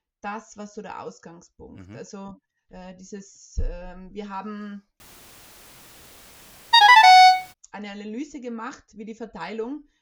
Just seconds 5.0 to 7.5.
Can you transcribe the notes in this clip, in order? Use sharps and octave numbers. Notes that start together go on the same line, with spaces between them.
A#5
G#5
B5
A5
F#5